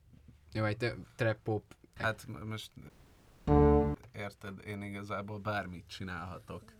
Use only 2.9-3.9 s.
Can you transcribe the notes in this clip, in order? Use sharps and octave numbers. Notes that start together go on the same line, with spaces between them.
D2 D3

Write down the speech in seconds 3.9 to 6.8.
érted, én igazából bármit csinálhatok.